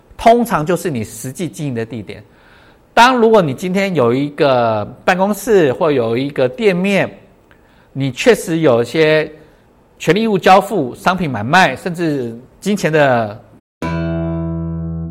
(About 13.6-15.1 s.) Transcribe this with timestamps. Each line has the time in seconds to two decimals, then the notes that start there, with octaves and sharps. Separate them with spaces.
13.82 E2 E4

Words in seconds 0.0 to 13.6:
通常就是你实际经营的地点。当如果你今天有一个办公室或有一个店面，你确实有一些权利义务交付、商品买卖，甚至金钱的